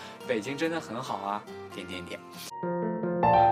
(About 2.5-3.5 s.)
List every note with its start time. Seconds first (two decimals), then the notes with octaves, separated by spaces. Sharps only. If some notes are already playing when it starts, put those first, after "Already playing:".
Already playing: A#5
2.63 F3
2.82 A3
3.03 F3
3.23 A#2 A5
3.33 G5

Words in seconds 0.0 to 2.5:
北京真的很好啊，点点点。